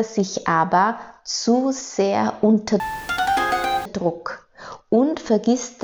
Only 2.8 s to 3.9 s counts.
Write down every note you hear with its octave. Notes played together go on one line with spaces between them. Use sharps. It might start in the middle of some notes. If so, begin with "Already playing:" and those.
Already playing: A5
F5
F#5
G5
F4 G#4 C5 G#5
F#5
G5